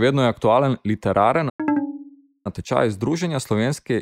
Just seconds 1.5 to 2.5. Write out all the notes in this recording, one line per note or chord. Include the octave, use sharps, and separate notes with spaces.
D#4
D4
C#4